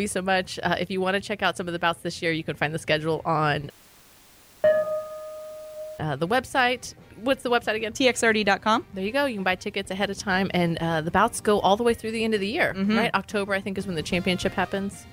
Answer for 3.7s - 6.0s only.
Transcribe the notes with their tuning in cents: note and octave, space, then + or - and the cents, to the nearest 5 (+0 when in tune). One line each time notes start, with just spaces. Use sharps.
D#5 -10